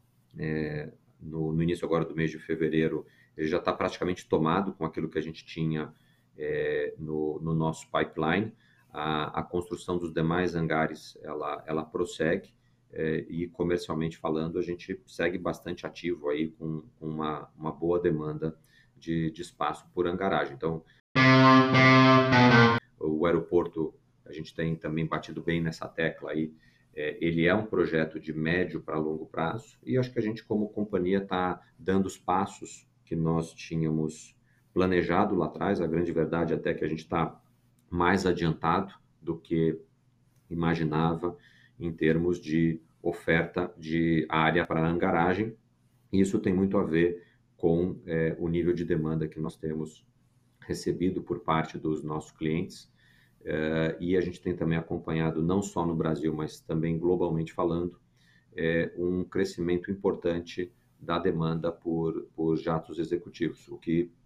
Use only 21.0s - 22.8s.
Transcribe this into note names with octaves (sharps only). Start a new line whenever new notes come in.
C3
C3
B2
A#2